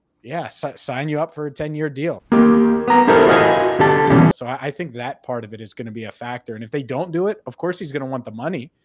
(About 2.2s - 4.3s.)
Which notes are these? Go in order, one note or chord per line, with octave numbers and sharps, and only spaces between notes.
A#3 G4
B3 A#5
D4 E4 G4 A4 A#4 C5
F4 F#4 D#5 F5 G#5
D3 G4 A5
B2 E3 G3 C#4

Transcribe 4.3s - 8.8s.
So I, I, think that part of it is going to be a factor. And if they don't do it, of course he's going to want the money.